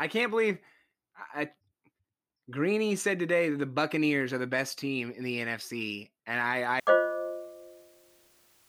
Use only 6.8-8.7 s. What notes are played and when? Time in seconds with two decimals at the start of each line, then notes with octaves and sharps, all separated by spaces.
6.87 F4 C5 D#5 D6